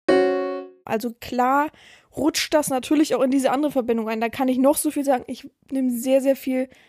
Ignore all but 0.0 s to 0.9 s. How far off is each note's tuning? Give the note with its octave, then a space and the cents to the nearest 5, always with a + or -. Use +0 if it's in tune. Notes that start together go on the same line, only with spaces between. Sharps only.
C#4 +0 F#4 +0 C5 +0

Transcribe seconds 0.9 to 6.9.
Also klar rutscht das natürlich auch in diese andere Verbindung ein. Da kann ich noch so viel sagen. Ich nehme sehr, sehr viel,